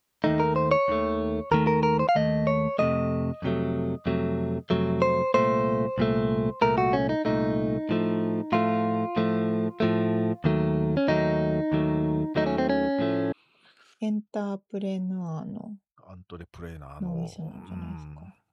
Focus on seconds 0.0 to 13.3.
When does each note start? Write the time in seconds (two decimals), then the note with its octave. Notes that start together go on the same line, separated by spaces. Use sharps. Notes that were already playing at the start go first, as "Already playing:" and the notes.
0.24 D#2 D#3 A3 D#4
0.40 A#4
0.56 C5
0.71 C#5
0.88 D#2 D#3 A3
1.51 D#2 D#3 A3 A#4
1.67 A#4
1.83 A#4
1.99 C5
2.09 F5
2.15 D#2 D#3 A3 D#5
2.47 C#5
2.79 F2 C3 F#3 A3 D#5
3.42 F2 C3 F#3 A3
4.06 F2 C3 F#3 A3
4.70 F2 C3 F#3 A3
5.02 C5
5.34 C2 A#2 A3 C5
5.98 C2 A#2 A3
6.62 C2 A#2 A3 A#4
6.78 F#4
6.93 C#4
7.09 D#4
7.25 C2 A#2 A3 D#4
7.89 A2 F3 A3
8.52 A2 F3 A3 F4
9.16 A2 F3 A3
9.80 A2 F3 A3
10.44 D#2 D#3 F#3 A3
10.97 C#4
11.08 D#2 D#3 F#3 A3 D#4
11.72 D#2 D#3 F#3 A3
12.35 D#2 D#3 F#3 A3 D#4
12.46 C#4
12.58 C4
12.70 C#4
12.99 A2 F3 A3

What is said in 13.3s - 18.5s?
エンタープレヌアーの。アントレプレーナーの。じゃないですか、